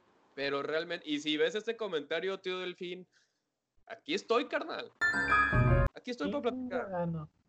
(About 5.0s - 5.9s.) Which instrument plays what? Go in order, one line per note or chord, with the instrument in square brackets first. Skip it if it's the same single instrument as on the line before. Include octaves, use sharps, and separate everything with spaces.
[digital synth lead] F6 [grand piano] A6
[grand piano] C#2 [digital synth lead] G6
[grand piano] D#6 G#6 D7
[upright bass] F#1 D#2 [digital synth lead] B2
[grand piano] F4 C#5